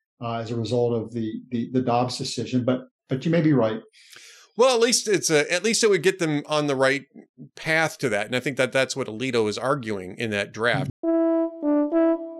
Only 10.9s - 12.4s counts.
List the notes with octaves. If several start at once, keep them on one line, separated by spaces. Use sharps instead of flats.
E4
D4
E4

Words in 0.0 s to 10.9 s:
uh, as a result of the, the the Dobbs decision, but but you may be right. Well, at least it's a, at least it would get them on the right path to that, and I think that that's what Alito is arguing in that draft.